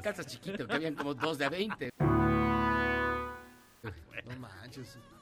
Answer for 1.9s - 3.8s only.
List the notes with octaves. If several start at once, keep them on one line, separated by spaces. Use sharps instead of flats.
D2 A2 B3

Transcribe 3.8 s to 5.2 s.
güey. No manches.